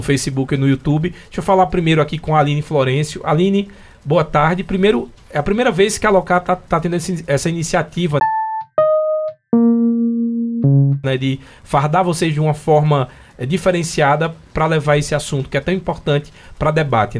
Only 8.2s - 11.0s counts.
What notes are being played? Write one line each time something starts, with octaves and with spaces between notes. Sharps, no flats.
A5
D#5
A#3
C#3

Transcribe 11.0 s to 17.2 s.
né, de fardar vocês de uma forma eh, diferenciada para levar esse assunto que é tão importante para debate,